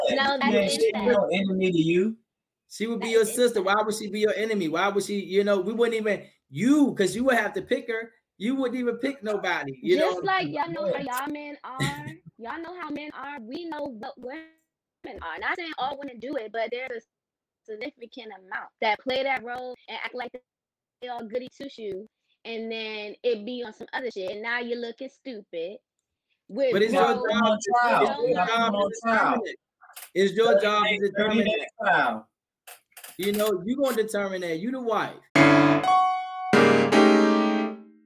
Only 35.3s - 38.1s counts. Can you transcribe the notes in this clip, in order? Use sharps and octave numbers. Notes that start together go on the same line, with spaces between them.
G1 D3 C#4 E4 C7 C#7
F#5 C#6
G#2 C#3 G3 G#3 A#3
G#3 A3 C#4 D#4 G4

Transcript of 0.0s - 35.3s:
would- No, She ain't- that's she ain't no enemy to you. She would be your sister. Why would she be your enemy? Why would she, you know, we wouldn't even you because you would have to pick her. You wouldn't even pick nobody. You just know, like y'all know how y'all men are. y'all know how men are. We know what women are. Not saying all women do it, but there's a significant amount that play that role and act like they all goody two shoes, and then it be on some other shit, and now you're looking stupid. With But it's your no- job. It's your job to determine it. It's your job to determine it. You know, you gonna determine that. You the wife.